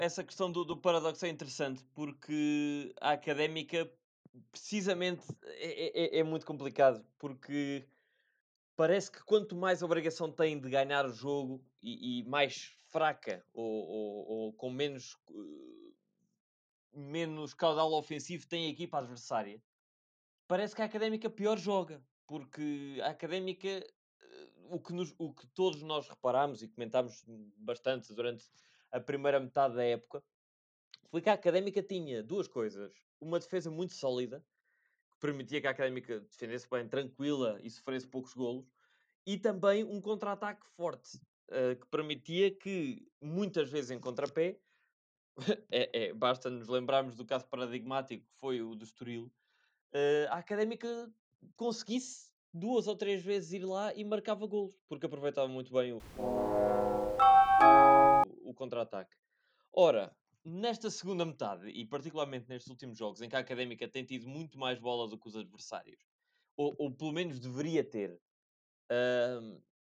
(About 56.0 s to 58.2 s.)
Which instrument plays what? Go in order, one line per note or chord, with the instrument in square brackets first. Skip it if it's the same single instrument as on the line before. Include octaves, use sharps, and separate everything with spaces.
[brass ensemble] G#2 B2
[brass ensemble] G5 [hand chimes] C#6 E6
[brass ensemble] C#3 E4 [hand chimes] G#5 D#6 G#6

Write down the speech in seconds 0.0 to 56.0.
Essa questão do, do paradoxo é interessante porque a académica, precisamente, é, é, é muito complicado porque parece que quanto mais obrigação tem de ganhar o jogo e, e mais fraca ou, ou, ou, com menos, uh, menos caudal ofensivo tem a equipa adversária, parece que a académica pior joga porque a académica o que, nos, o que todos nós reparámos e comentámos bastante durante a primeira metade da época foi que a Académica tinha duas coisas. Uma defesa muito sólida, que permitia que a Académica defendesse bem, tranquila e sofresse poucos golos, e também um contra-ataque forte, uh, que permitia que, muitas vezes em contrapé, é, é, basta nos lembrarmos do caso paradigmático que foi o do Estoril, uh, a Académica conseguisse duas ou três vezes ir lá e marcava golos, porque aproveitava muito bem o,